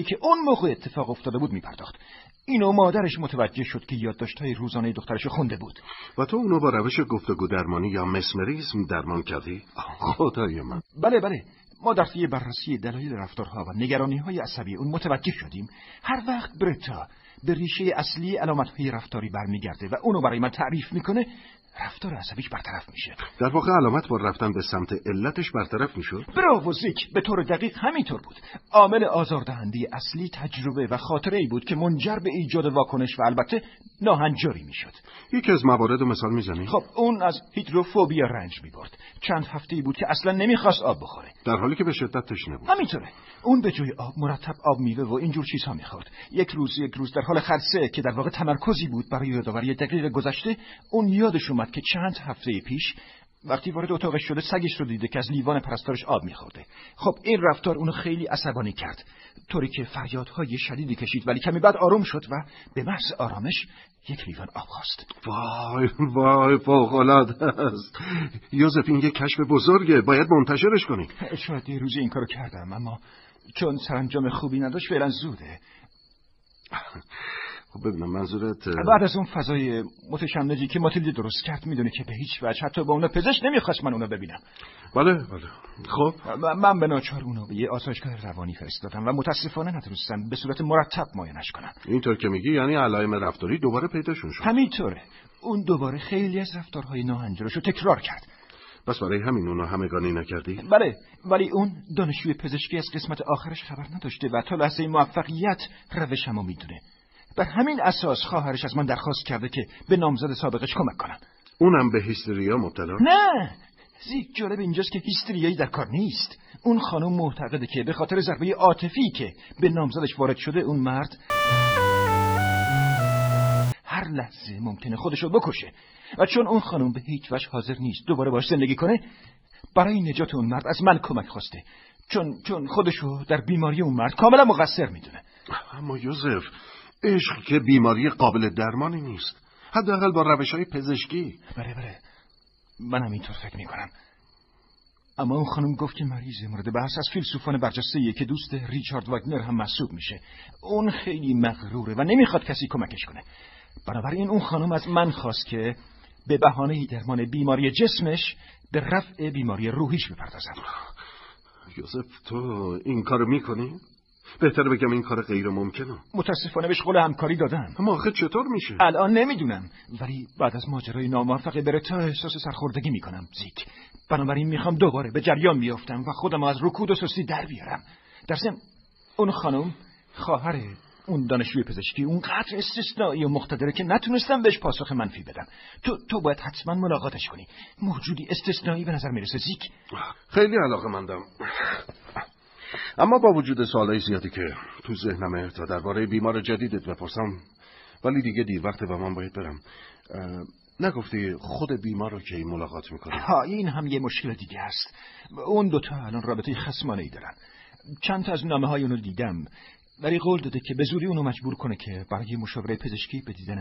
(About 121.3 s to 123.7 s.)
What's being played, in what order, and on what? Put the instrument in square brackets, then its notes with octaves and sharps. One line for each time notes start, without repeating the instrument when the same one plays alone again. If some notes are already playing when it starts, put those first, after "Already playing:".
Already playing: [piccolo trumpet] D5
[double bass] B2
[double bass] G2 [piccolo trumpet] B4
[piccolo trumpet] A4
F#5
[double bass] C#3
[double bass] B2 [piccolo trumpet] E5
[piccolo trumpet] E5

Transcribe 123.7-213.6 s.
هر لحظه ممکنه خودشو بکشه. و چون اون خانم به هیچ وجه حاضر نیست دوباره باش زندگی کنه برای نجات اون مرد از من کمک خواسته. چون چون خودشو در بیماری اون مرد کاملا مقصر می‌دونه. اما یوزف عشق که بیماری قابل درمانی نیست. حداقل با روش های پزشکی. بله بله. من هم اینطور فکر می‌کنم. اما اون خانم گفت که مریض مورد بحث از فیلسوفان برجسته که دوست ریچارد واگنر هم محسوب میشه. اون خیلی مغروره و نمی‌خواد کسی کمکش کنه. بنابراین اون خانم از من خواست که به بهانه درمان بیماری جسمش به رفع بیماری روحیش بپردازم. یوسف تو این کارو می‌کنی؟ بهتر بگم این کار غیر ممکنه. متاسفانه بهش قول همکاری دادم اما آخه چطور میشه؟ الان نمی‌دونم. ولی بعد از ماجرای ناموفق برتا احساس سرخوردگی می‌کنم زیک. بنابراین می‌خوام دوباره به جریان بیافتم و خودم از رکود و سستی در بیارم. در اون خانم خواهر اون دانشجوی پزشکی اون قدر استثنایی و مقتدره که نتونستم بهش پاسخ منفی بدم. تو تو باید حتما ملاقاتش کنی. موجودی استثنایی به نظر می‌رسه زیک. خیلی علاقه مندم اما با وجود سوالای زیادی که تو ذهنمه تا درباره بیمار جدیدت بپرسم ولی دیگه دیر وقت و من باید برم. نگفتی خود بیمار رو که این ملاقات می‌کنه؟ ها این هم یه مشکل دیگه است. اون دوتا الان رابطه خسمانه ای دارن. چند تا از نامه های اونو دیدم. ولی قول داده که به زوری اونو مجبور کنه که برای مشاوره پزشکی به دیدن